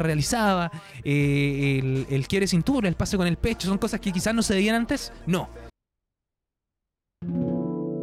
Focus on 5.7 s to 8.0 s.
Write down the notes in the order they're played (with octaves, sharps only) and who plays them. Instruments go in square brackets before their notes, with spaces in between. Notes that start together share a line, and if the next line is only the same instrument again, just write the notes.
[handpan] F3
C#4
B3
D3
E4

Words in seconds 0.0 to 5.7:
realizaba, eh, el, quiere cintura, el pase con el pecho, son cosas que quizás no se veían antes. No,